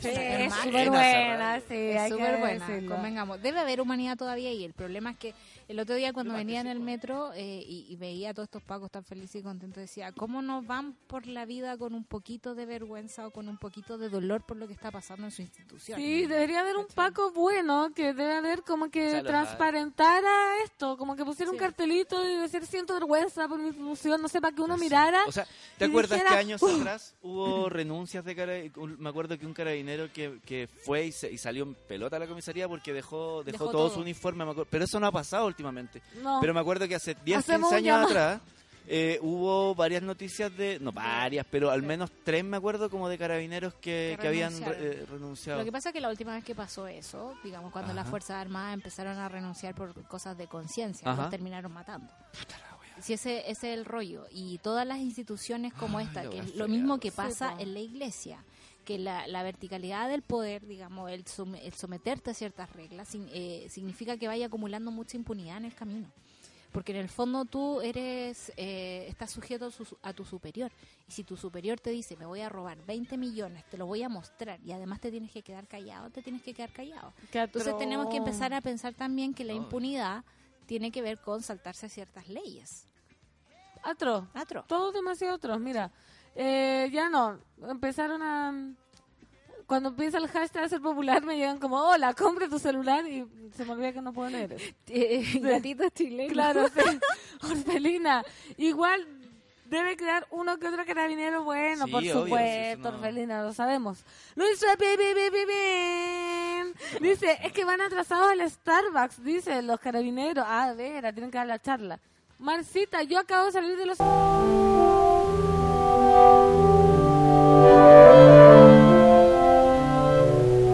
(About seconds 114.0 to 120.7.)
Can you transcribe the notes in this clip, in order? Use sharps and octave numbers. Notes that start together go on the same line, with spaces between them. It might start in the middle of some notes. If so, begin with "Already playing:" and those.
Already playing: E3 G4
A3
F4
E2
B3
B3 G4
E2
D3
B3
D3 B4 D5
B4 D5
D3 C5 E5
B4 D5
A3 C5 E5
F4
C4
D3
B2
B3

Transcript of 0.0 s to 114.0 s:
Sí, es es súper buena sí, es súper buena, decirlo. convengamos. Debe haber humanidad todavía y el problema es que el otro día cuando venía en el metro eh, y, y veía a todos estos pacos tan felices y contentos, decía, ¿cómo no van por la vida con un poquito de vergüenza o con un poquito de dolor por lo que está pasando en su institución? Sí, debería haber un Paco bueno que debe haber como que transparentara esto, como que pusiera un cartelito y decir siento vergüenza por mi institución, no sé, para que uno mirara. O sea, ¿te acuerdas dijera, que años atrás hubo renuncias de carabineros? Me acuerdo que un carabinero que, que fue y, se- y salió en pelota a la comisaría porque dejó, dejó, Dejó todo, todo. su uniforme. me acuerdo. Pero eso no ha pasado últimamente. No. Pero me acuerdo que hace 10, Hacemos 15 un años llamado. atrás eh, hubo varias noticias de, no varias, pero al menos tres me acuerdo como de carabineros que, Que que habían re- eh, renunciado. Lo que pasa es que la última vez que pasó eso, digamos, cuando las. Fuerzas Armadas empezaron a renunciar por cosas de conciencia, los terminaron matando. Si ese, ese es el rollo. Y todas las instituciones como Ay, esta, la que es lo mismo que pasa en la iglesia, que la, la verticalidad del poder, digamos, el, som- el someterte a ciertas reglas, sin- eh, significa que vaya acumulando mucha impunidad en el camino. Porque en el fondo tú eres, eh, estás sujeto a, su- a tu superior. Y si tu superior te dice, me voy a robar 20 millones, te lo voy a mostrar, y además te tienes que quedar callado, te tienes que quedar callado. Entonces tenemos que empezar a pensar también que la Ay. impunidad tiene que ver con saltarse ciertas leyes. Atroz. Atro. Todo demasiado atroz. Mira, eh, ya no. Empezaron a. Cuando empieza el hashtag a ser popular, me llegan como, hola, compre tu celular y se me olvida que no puedo leer eso. Gatitos chilenos. Claro, sí. Orfelina. Igual debe quedar uno que otro carabinero bueno, Sí, por obvio, supuesto, no- Orfelina, lo sabemos. Luis. Dice, es que van atrasados al Starbucks, dice los carabineros. Ah, vera, tienen que dar la charla. Marcita, yo acabo de salir de los